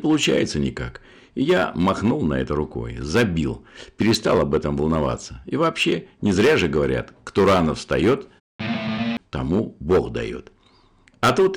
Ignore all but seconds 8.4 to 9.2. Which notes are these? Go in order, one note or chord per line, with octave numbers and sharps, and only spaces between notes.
A2
A#2
A2
A2
A#2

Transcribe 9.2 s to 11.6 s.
тому Бог дает. А тут